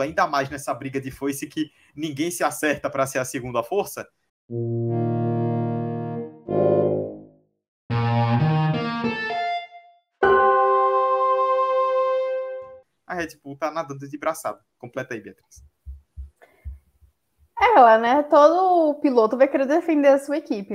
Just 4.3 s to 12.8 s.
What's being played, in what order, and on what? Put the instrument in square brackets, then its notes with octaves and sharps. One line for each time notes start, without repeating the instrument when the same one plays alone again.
[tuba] A#2
[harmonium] D#3 A#3
[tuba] G#1 [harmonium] G3 G#3 F4
[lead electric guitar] A#2
D#3
A#3
A4
F5
[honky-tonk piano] G4 F#6 [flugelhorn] C5 [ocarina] C6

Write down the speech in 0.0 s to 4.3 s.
Ainda mais nessa briga de foice que ninguém se acerta para ser a segunda força.